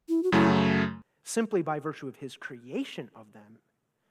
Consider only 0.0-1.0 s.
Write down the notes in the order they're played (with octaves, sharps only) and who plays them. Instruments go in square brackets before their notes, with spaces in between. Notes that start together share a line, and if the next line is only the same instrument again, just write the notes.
[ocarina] E4
F#4
[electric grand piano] F#2 C#3 F#3 A3 [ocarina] E4